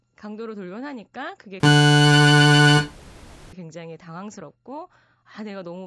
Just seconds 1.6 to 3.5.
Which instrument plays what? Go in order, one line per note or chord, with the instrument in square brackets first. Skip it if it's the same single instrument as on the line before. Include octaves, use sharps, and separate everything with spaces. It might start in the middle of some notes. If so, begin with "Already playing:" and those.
[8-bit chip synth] D3 F#6